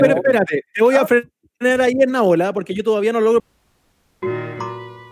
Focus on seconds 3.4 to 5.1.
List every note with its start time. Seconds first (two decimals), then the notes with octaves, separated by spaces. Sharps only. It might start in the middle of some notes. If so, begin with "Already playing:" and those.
4.23 A#2 D#3 F#4
4.60 B4 A#5 C6 D6